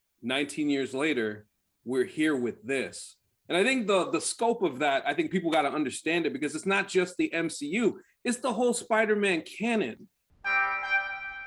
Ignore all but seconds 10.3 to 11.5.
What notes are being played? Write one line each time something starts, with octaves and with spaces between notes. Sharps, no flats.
G3 C4 G4 G5
G5